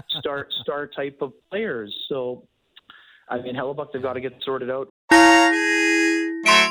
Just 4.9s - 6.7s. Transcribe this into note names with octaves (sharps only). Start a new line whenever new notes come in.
E4 C#5 F5 A#5 A#6
G#4
F#3 A3 E5 C6 D7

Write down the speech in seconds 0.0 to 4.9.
star star type of players. So, I mean, Hellebuyck they've got to get sorted out.